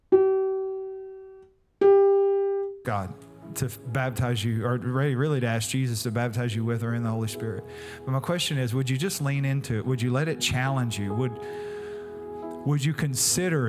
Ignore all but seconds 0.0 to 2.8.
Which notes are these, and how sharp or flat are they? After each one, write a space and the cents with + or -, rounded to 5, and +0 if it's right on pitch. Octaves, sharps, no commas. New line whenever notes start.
G4 -40
G4 +15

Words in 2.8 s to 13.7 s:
God to baptize you, or ready really to ask Jesus to baptize you with or in the Holy Spirit. But my question is would you just lean into it? Would you let it challenge you? Would would you consider